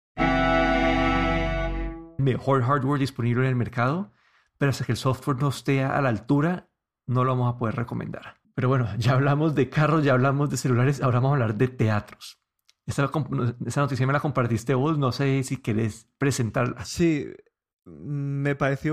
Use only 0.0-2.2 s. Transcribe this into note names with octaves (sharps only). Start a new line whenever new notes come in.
F#1 E3 C4 E5 F#5